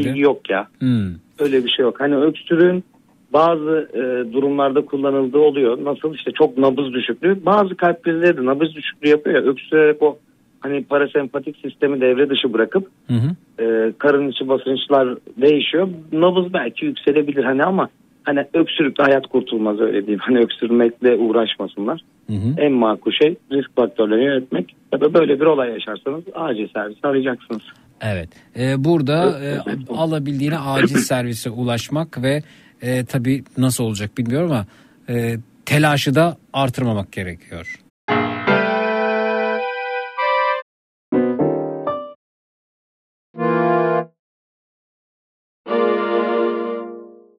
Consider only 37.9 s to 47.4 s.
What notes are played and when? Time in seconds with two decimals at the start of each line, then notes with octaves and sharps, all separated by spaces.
38.08 A#1 G2 G#4
38.47 G3 A3 G4 B4 F5 G5 D#7
40.18 C5 D5 B5 D6
41.12 B2 B3 C4
41.39 D#3 G3 C#4 D#4 F4 A4
41.87 D5 D6
43.37 E3 A#3 F4
45.68 G#3 A#3 F4 A#4 D5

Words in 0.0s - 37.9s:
bilgi yok ya. Hmm. Öyle bir şey yok. Hani öksürüğün bazı e, durumlarda kullanıldığı oluyor. Nasıl işte çok nabız düşüklüğü. Bazı kalp krizleri de nabız düşüklüğü yapıyor ya. Öksürerek o hani parasempatik sistemi devre dışı bırakıp Hı hı. e, karın içi basınçlar değişiyor. Nabız belki yükselebilir hani ama hani öksürükle hayat kurtulmaz öyle diyeyim. Hani öksürmekle uğraşmasınlar. En makul şey risk faktörlerini yönetmek. Ya da böyle bir olay yaşarsanız acil servis arayacaksınız. Evet. E, burada e, alabildiğine acil servise ulaşmak ve e, tabii nasıl olacak bilmiyorum ama e, telaşı da artırmamak gerekiyor.